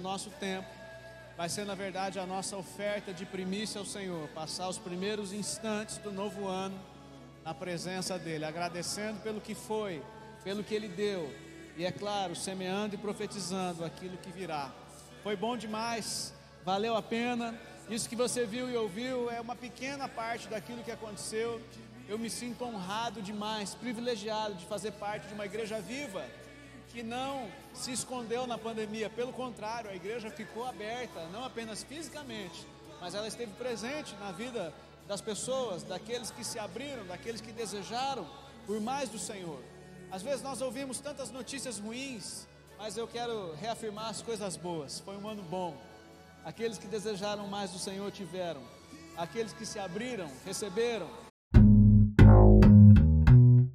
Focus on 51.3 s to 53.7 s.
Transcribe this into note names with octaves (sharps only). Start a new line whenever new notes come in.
D#1 G#2
G#1
F2 G#2
D#2
B2